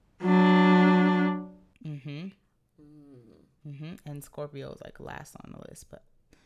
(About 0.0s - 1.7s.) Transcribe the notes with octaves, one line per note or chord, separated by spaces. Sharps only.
F#3 D4